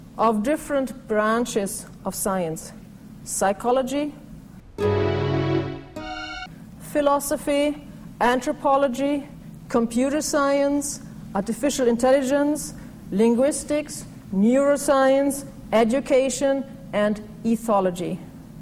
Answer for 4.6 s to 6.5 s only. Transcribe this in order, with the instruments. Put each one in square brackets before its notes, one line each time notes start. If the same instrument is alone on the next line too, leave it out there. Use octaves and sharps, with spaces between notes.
[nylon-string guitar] G2 G#4 A4 [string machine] C#3 E4 F#4
[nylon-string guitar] D#4 [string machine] F#5 F6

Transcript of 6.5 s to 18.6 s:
philosophy, anthropology, computer science, artificial intelligence, linguistics, neuroscience, education, and ethology.